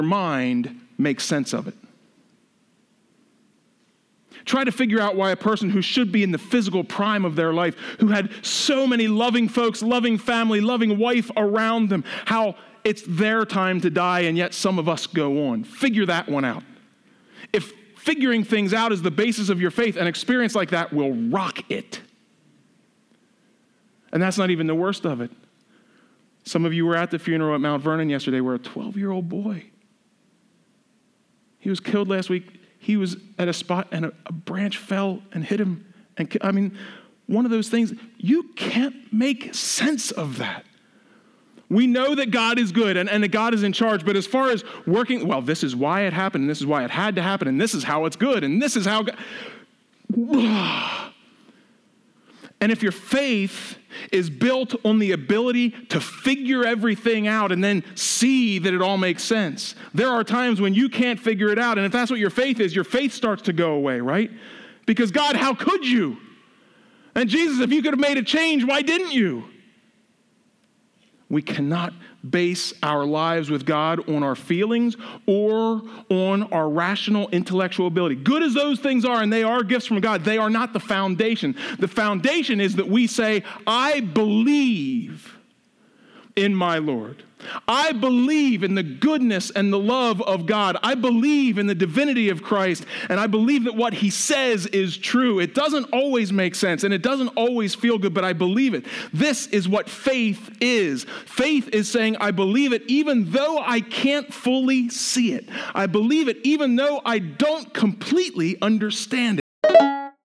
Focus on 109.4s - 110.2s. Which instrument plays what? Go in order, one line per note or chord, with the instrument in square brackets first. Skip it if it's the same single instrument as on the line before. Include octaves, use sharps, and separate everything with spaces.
[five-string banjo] D#5
F#4
E5
C#4